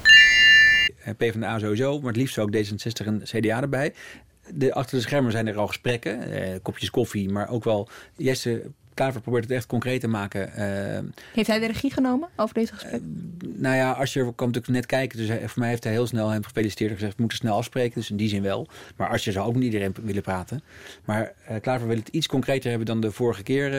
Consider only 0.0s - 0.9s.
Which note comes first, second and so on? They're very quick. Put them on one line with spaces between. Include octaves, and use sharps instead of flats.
A6 F7 B6 D7 C7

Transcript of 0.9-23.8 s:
PvdA sowieso. Maar het liefst ook D66 en CDA erbij. De, achter de schermen zijn er al gesprekken. Eh, kopjes koffie, maar ook wel... Jesse Klaver probeert het echt concreet te maken. Eh, Heeft hij de regie genomen over deze gesprek? nou ja, als je komt natuurlijk net kijken. Dus hij- voor mij heeft hij heel snel hem gefeliciteerd en gezegd... we moeten snel afspreken. Dus in die zin wel. Maar als je zou ook met iedereen willen praten. Maar eh Klaver wil het iets concreter hebben dan de vorige keer.